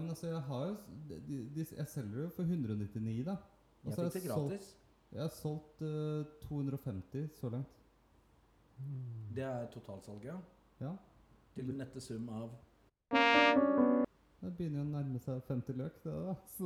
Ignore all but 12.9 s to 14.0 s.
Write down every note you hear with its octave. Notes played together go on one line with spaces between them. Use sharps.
A#3 C#4
D4
C#4
B3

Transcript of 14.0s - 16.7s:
Det begynner jo å nærme seg 50 løk, det da. Så